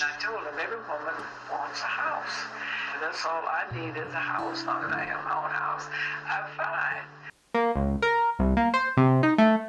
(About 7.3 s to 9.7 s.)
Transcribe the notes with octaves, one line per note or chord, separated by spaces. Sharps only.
A#3
C#2
A#4
C2
A#3
C5
C3
D#4
A3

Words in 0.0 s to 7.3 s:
I told him every woman wants a house. And that's all I need is a house, not that I have my own house. I'm fine.